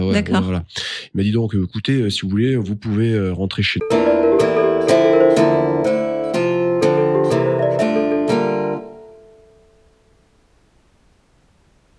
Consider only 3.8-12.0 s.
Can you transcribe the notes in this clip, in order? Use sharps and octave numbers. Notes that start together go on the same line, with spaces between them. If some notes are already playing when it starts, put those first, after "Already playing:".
A4
E2 E3 A#3 D4 F4 A#4
D5
A#4
G4
E2 E3 A#3 E4 A4
A4
G4
D3 F3 C4 E4 A4
A4
A#4
C5
E2 D3 F3 A#3 E4 E5
D3 A3 E4 C5
C3 F3 C4 F4
D3 F3 C4 A4
A4
G4
F2 C3 E3 A#3 A4
C5
E5
D5
G2 D3 A3 D4 F4 E5
A4
A4
D3 G3 A#3 F4